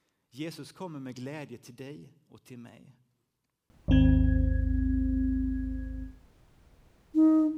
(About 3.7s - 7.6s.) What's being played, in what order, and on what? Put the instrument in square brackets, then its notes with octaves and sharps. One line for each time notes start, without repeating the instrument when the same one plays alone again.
[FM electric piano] G#1 D#2 C4 G#6
[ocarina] D#4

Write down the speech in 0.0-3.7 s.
Jesus kommer med glädje till dig och till mig.